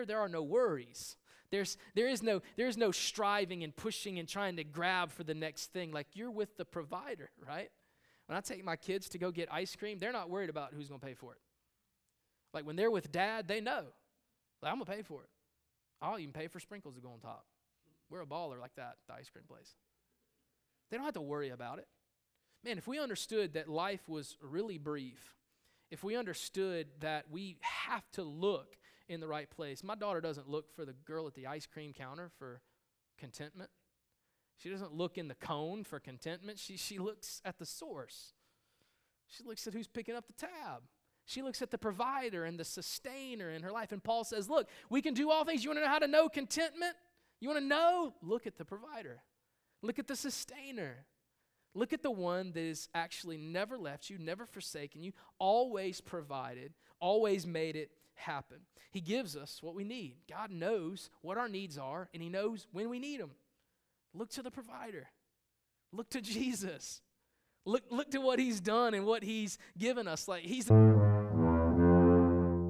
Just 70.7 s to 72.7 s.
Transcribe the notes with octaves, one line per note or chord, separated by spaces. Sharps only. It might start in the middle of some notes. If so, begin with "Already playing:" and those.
Already playing: A2
G#2
E2
F2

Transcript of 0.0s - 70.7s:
there are no worries. There's, there, is no, there is no striving and pushing and trying to grab for the next thing. Like you're with the Provider, right? When I take my kids to go get ice cream, they're not worried about who's going to pay for it. Like when they're with dad, they know. Like, I'm going to pay for it. I'll even pay for sprinkles to go on top. We're a baller like that, the ice cream place. They don't have to worry about it. Man, if we understood that life was really brief, if we understood that we have to look in the right place, my daughter doesn't look for the girl at the ice cream counter for contentment. She doesn't look in the cone for contentment. She, she looks at the source. She looks at who's picking up the tab. She looks at the provider and the sustainer in her life. And Paul says, Look, we can do all things. You want to know how to know contentment? You want to know? Look at the provider, look at the sustainer. Look at the one that has actually never left you, never forsaken you, always provided, always made it happen. He gives us what we need. God knows what our needs are, and He knows when we need them. Look to the provider, look to Jesus. Look, look to what He's done and what He's given us. Like, He's